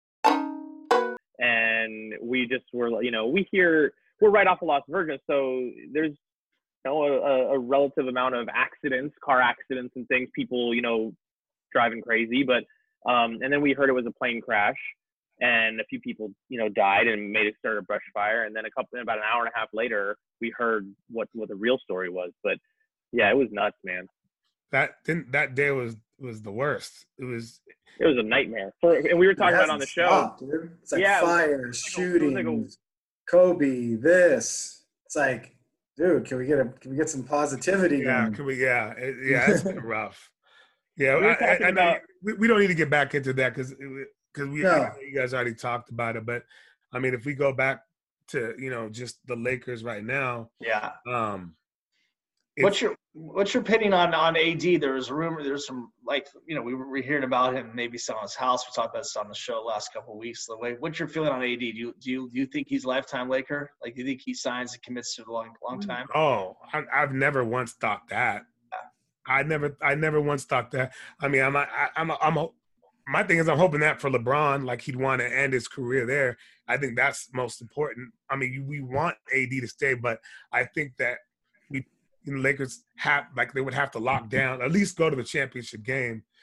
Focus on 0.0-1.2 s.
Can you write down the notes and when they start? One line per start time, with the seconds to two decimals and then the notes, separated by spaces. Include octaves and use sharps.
0.24 C#4 D#4 A5
0.91 A#3 F#4 B4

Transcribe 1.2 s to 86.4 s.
and we just were, you know, we hear we're right off of Las Virgenes, so there's you know a, a relative amount of accidents, car accidents, and things. People, you know, driving crazy, but um, and then we heard it was a plane crash, and a few people, you know, died and made it start a brush fire, and then a couple about an hour and a half later, we heard what what the real story was, but yeah, it was nuts, man. That didn't that day was was the worst. It was It was a nightmare. For, and we were talking about on the show. Stopped, dude. It's like Yeah, it was fire, like a- it was shootings, like a- Kobe, this. It's like, dude, can we get a can we get some positivity? yeah, going? can we, yeah, it, yeah, it's been rough. Yeah, We I, I, talking I about- we, we don't need to get back into that because because we No. you guys already talked about it. But I mean, if we go back to you know just the Lakers right now, Yeah. um, What's your what's your opinion on on AD? There was a rumor. There's some like you know we were, we were hearing about him maybe selling his house. We talked about this on the show last couple of weeks. The way what's your feeling on AD? Do you do you, do you think he's a lifetime Laker? Like do you think he signs and commits to a long long time? Oh, I, I've never once thought that. I never, I never once thought that. I mean, I'm, I, I'm, I'm. a- My thing is, I'm hoping that for LeBron, like he'd want to end his career there. I think that's most important. I mean, we want AD to stay, but I think that we, you know, Lakers have, like, they would have to lock down, at least go to the championship game